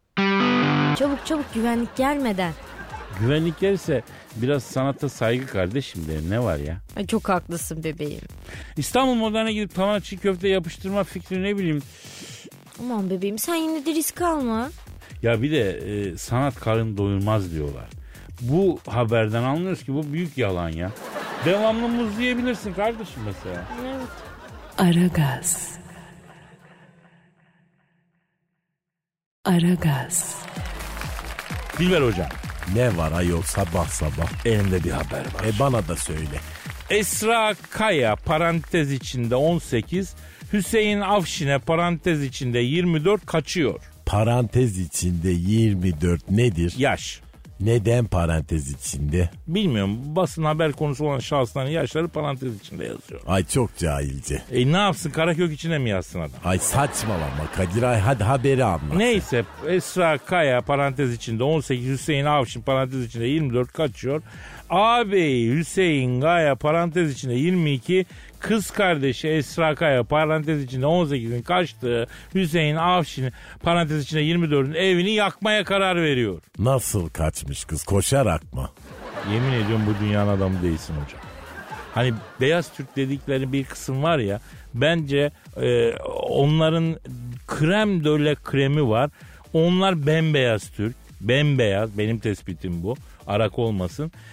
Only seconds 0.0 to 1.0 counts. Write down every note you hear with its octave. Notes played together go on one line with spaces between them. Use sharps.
G3
B3
D3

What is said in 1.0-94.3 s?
çabuk çabuk güvenlik gelmeden. Güvenlik gelirse biraz sanata saygı kardeşim derim ne var ya. Ay çok haklısın bebeğim. İstanbul Modern'e gidip tavana çiğ köfte yapıştırma fikri ne bileyim. Aman bebeğim sen yine de risk alma. Ya bir de e, sanat karın doyurmaz diyorlar. Bu haberden anlıyoruz ki bu büyük yalan ya. Devamlı muz yiyebilirsin kardeşim mesela. Aragaz. Aragaz. Dilber hocam. ne var ayol sabah sabah? Elimde bir haber var. E bana da söyle. Esra Kaya parantez içinde 18, Hüseyin Afşin'e parantez içinde 24 kaçıyor. parantez içinde 24 nedir? Yaş. Neden parantez içinde? Bilmiyorum basın haber konusu olan şahısların yaşları parantez içinde yazıyor. Ay çok cahilce. E ne yapsın Karakök içine mi yazsın adam? Ay saçmalama Kadir ay hadi haberi anlat. Neyse Esra Kaya parantez içinde 18 Hüseyin Avşin parantez içinde 24 kaçıyor. Ağabey Hüseyin Kaya parantez içinde 22 kız kardeşi Esra Kaya parantez içinde 18'in kaçtığı Hüseyin Avşin parantez içinde 24'ün evini yakmaya karar veriyor. Nasıl kaçmış kız koşarak mı? Yemin ediyorum bu dünyanın adamı değilsin hocam. Hani beyaz Türk dedikleri bir kısım var ya bence e, onların krem döle kremi var. Onlar bembeyaz Türk. Bembeyaz benim tespitim bu. Arak olmasın.